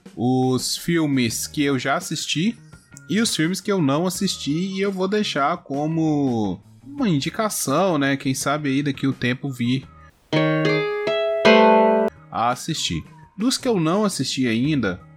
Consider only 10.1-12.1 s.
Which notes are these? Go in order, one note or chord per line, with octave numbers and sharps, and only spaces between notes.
D#3 C#5
G#4 D6
E5
G3 A3 B4 C5